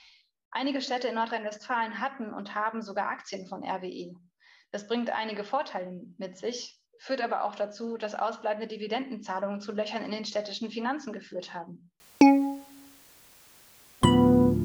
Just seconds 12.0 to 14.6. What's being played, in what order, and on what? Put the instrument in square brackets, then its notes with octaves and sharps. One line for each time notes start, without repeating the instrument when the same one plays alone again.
[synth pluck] C#4
[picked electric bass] D2 A2 F3 [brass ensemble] B3 [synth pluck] B5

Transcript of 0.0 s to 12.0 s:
Einige Städte in Nordrhein-Westfalen hatten und haben sogar Aktien von RWE. Das bringt einige Vorteile mit sich, führt aber auch dazu, dass ausbleibende Dividendenzahlungen zu Löchern in den städtischen Finanzen geführt haben.